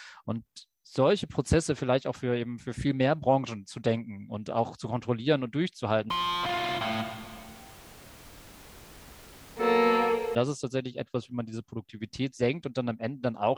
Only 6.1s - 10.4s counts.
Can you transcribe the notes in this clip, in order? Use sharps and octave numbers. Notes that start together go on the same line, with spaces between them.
F3
C2 F4
A2
F#3 A#3 B3 A4